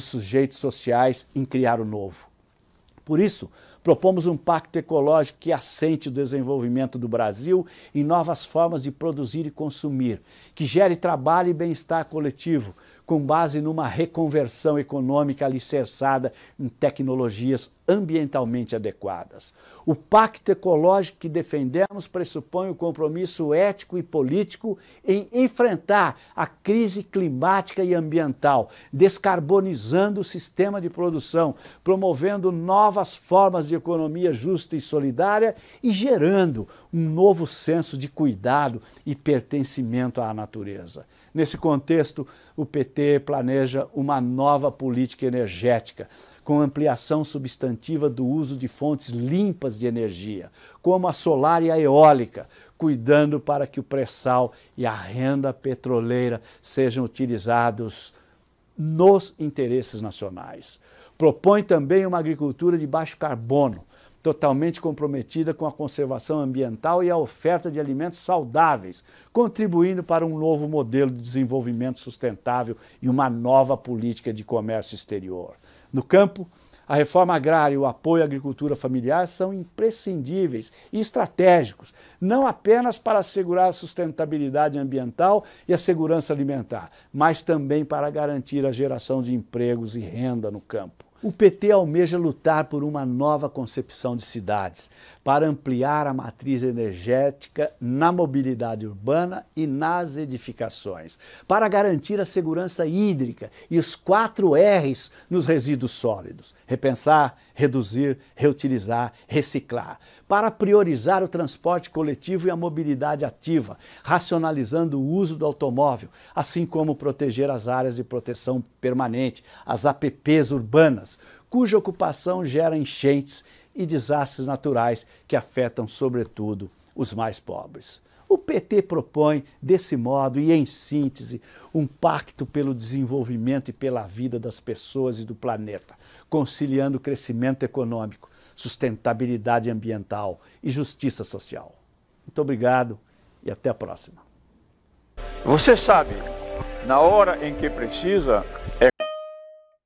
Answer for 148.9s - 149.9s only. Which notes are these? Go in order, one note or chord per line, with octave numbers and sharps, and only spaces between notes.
D#5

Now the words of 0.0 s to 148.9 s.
sujeitos sociais em criar o novo. Por isso, propomos um pacto ecológico que assente o desenvolvimento do Brasil em novas formas de produzir e consumir, que gere trabalho e bem-estar coletivo, com base numa reconversão econômica alicerçada em tecnologias ambientalmente adequadas. O pacto ecológico que defendemos pressupõe o compromisso ético e político em enfrentar a crise climática e ambiental, descarbonizando o sistema de produção, promovendo novas formas de economia justa e solidária e gerando um novo senso de cuidado e pertencimento à natureza. Nesse contexto, o PT planeja uma nova política energética com ampliação substantiva do uso de fontes limpas de energia, como a solar e a eólica, cuidando para que o pré-sal e a renda petroleira sejam utilizados nos interesses nacionais. Propõe também uma agricultura de baixo carbono, totalmente comprometida com a conservação ambiental e a oferta de alimentos saudáveis, contribuindo para um novo modelo de desenvolvimento sustentável e uma nova política de comércio exterior. No campo, a reforma agrária e o apoio à agricultura familiar são imprescindíveis e estratégicos, não apenas para assegurar a sustentabilidade ambiental e a segurança alimentar, mas também para garantir a geração de empregos e renda no campo. O PT almeja lutar por uma nova concepção de cidades, para ampliar a matriz energética na mobilidade urbana e nas edificações, para garantir a segurança hídrica e os quatro R's nos resíduos sólidos: repensar, reduzir, reutilizar, reciclar, para priorizar o transporte coletivo e a mobilidade ativa, racionalizando o uso do automóvel, assim como proteger as áreas de proteção permanente, as APPs urbanas, cuja ocupação gera enchentes e desastres naturais que afetam, sobretudo, os mais pobres. O PT propõe, desse modo e em síntese, um pacto pelo desenvolvimento e pela vida das pessoas e do planeta, conciliando crescimento econômico, sustentabilidade ambiental e justiça social. Muito obrigado e até a próxima. Você sabe, na hora em que precisa, é